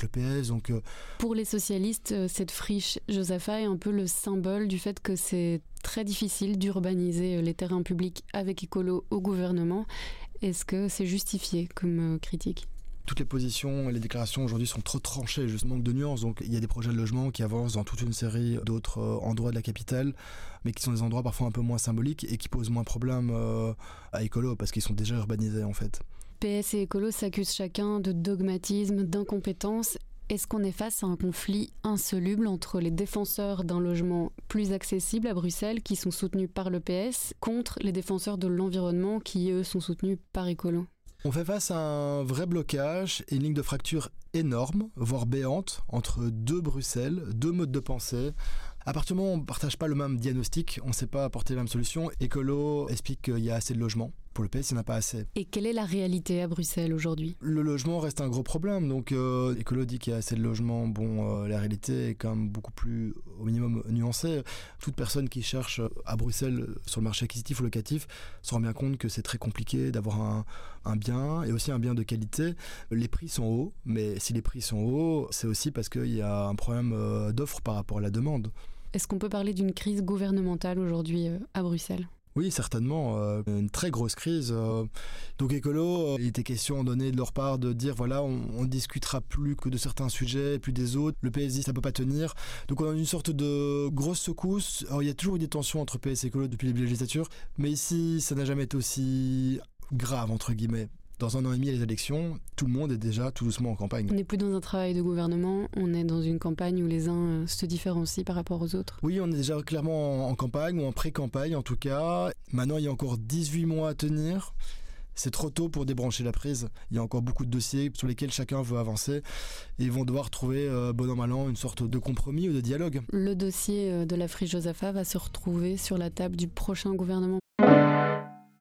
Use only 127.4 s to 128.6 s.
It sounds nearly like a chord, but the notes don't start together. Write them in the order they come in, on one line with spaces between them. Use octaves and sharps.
G#3 B3 D3 D4